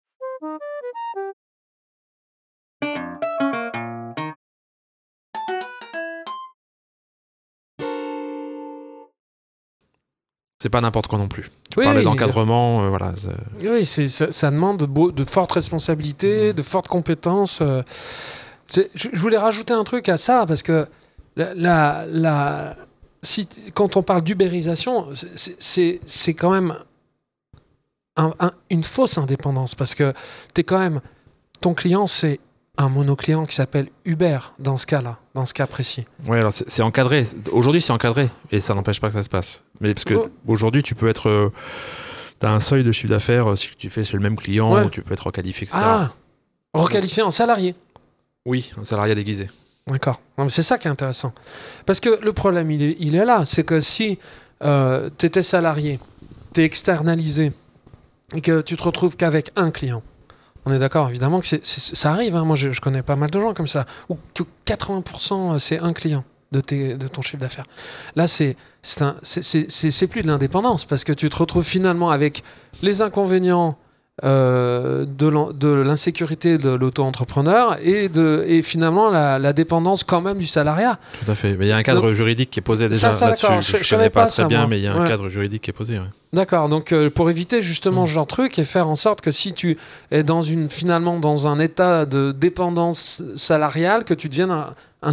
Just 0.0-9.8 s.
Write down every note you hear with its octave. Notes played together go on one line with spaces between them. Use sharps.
C5
D#4
D5
B4
A#5
G4
D4
F2
E5
C#4
A#3
A#2
D#3
A5
F#4
B4
A#4
E4
C6
D4 F#4 A4 A#4 C5